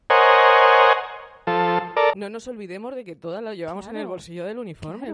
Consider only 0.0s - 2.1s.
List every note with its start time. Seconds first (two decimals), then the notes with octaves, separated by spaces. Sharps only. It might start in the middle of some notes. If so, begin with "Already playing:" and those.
0.10 A#4 C5 C#5 D#5 F#5 G#5
1.47 F3 A4
1.97 A4 A#4 D5